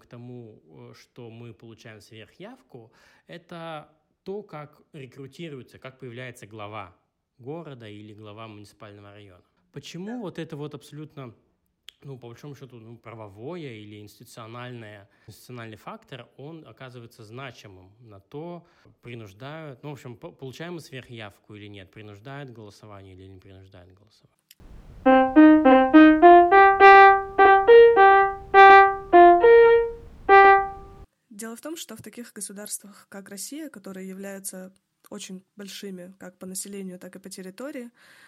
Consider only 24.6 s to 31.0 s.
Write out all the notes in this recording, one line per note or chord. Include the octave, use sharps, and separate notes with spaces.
C4
D#4
C4
D#4
F4
G4
G4
G4
A#4
G4
G4
F4
A#4
G4